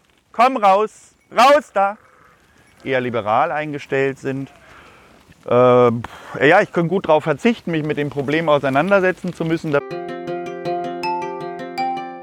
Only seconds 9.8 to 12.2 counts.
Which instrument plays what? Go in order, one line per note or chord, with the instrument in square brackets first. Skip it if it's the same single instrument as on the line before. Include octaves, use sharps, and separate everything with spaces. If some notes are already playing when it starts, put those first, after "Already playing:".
Already playing: [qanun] C4 G4
F3
C4
F3
G4
F3
C4
[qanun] F3 [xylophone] A5
[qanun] G4
F3
C4
[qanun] C4 [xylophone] G5
[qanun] D5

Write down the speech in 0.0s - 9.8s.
komm raus, raus da. Eher liberal eingestellt sind. Äh, ja, ich kann gut darauf verzichten, mich mit dem Problem auseinandersetzen zu müssen, da